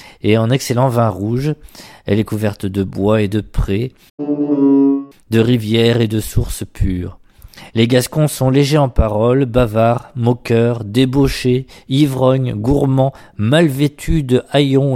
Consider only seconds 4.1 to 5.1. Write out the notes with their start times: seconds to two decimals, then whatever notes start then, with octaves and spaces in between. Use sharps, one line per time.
4.19 D3
4.29 D3
4.40 D3
4.50 C#3